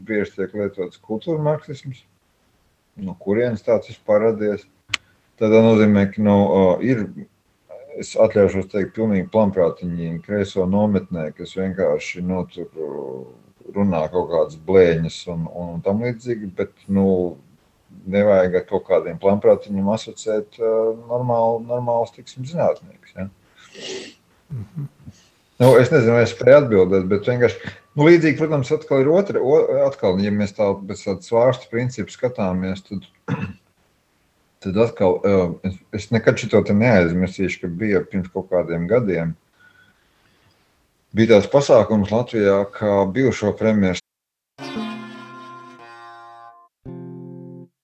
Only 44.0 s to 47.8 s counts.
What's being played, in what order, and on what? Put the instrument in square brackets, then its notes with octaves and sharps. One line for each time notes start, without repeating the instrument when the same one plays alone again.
[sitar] C3 D4 F4
[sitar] B2 F4 [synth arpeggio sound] A3
[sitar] A#2
[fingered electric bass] C3 F3